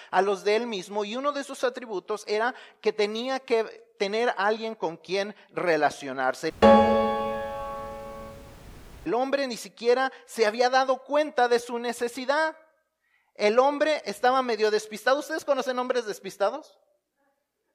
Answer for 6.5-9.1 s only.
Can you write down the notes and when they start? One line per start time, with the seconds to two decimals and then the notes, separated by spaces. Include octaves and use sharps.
6.62 A3 C#5 G#5